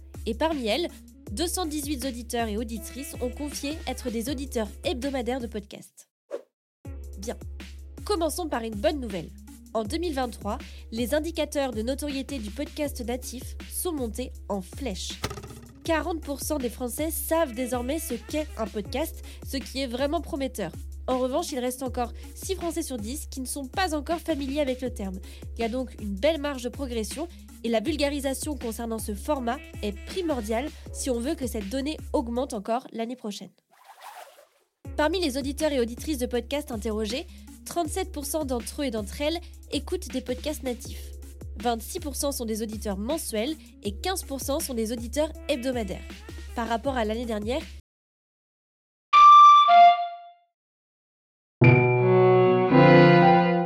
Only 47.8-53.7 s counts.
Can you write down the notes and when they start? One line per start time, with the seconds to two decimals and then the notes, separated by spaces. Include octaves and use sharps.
49.13 D6
49.68 F5
51.61 B2 D7
52.00 F#3
52.70 D3 F3 C4 F4 B4
53.22 G5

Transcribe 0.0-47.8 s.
Et parmi elles, 218 auditeurs et auditrices ont confié être des auditeurs hebdomadaires de podcast. Bien, commençons par une bonne nouvelle. En 2023, les indicateurs de notoriété du podcast natif sont montés en flèche. 40% des Français savent désormais ce qu'est un podcast, ce qui est vraiment prometteur. En revanche, il reste encore 6 Français sur 10 qui ne sont pas encore familiers avec le terme. Il y a donc une belle marge de progression et la vulgarisation concernant ce format est primordiale si on veut que cette donnée augmente encore l'année prochaine. Parmi les auditeurs et auditrices de podcasts interrogés, 37% d'entre eux et d'entre elles écoutent des podcasts natifs. 26% sont des auditeurs mensuels et 15% sont des auditeurs hebdomadaires. Par rapport à l'année dernière,